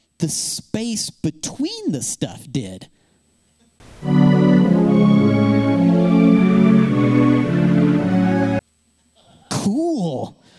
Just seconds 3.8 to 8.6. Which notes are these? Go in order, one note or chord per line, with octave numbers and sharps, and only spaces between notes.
D3 F#3 B3 D4 B5
C#3 F3 G#3
C#6
A2 G#3 C#4
F3 A3 C#4
D6
C#3 F#3 A3
B2 G#3 B3 D4 C#6
C#6
C#3 F3 A3 D4
A2 F#3 C#4 F#5
G#5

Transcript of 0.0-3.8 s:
the space between the stuff did.